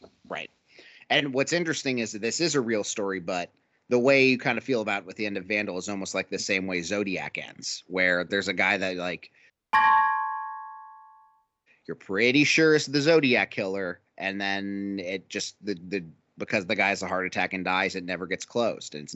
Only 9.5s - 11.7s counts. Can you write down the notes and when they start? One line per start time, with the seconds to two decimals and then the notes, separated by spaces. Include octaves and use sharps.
9.73 A5 C6 C#6 G#6 A#6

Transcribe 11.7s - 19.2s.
you're pretty sure is the Zodiac killer, and then it just the the because the guy has a heart attack and dies, it never gets closed and it's